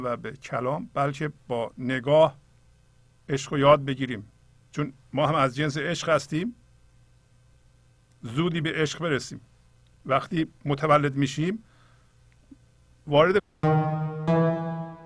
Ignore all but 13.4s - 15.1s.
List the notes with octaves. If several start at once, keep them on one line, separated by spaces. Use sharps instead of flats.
D#3
E3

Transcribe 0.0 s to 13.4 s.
و به کلام بلکه با نگاه عشق رو یاد بگیریم. چون ما هم از جنس عشق هستیم زودی به عشق برسیم. وقتی متولد میشیم وارد